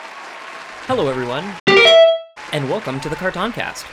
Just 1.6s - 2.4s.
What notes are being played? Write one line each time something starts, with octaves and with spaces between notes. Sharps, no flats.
G4
A#4
E5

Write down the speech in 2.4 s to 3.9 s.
and welcome to the Cartoncast.